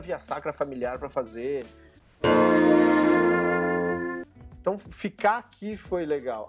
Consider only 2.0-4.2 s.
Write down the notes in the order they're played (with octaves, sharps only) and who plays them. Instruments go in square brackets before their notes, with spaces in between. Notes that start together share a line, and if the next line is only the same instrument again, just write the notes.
[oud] F2 [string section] F3 A#3 D#4 [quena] F4